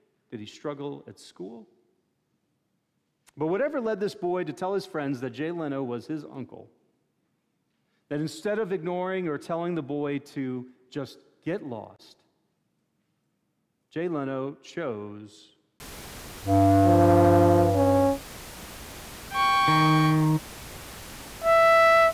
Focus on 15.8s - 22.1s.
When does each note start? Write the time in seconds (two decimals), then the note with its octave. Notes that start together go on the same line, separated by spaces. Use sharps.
16.45 G2
16.85 F3
17.75 C#4
19.32 G5 C#6
19.68 D#3
21.44 E5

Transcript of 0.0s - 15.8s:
Did he struggle at school? But whatever led this boy to tell his friends that Jay Leno was his uncle, that instead of ignoring or telling the boy to just get lost, Jay Leno chose